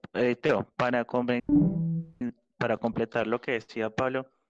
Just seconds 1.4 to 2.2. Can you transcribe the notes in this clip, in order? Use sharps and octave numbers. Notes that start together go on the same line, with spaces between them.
D4
E3
G3
E3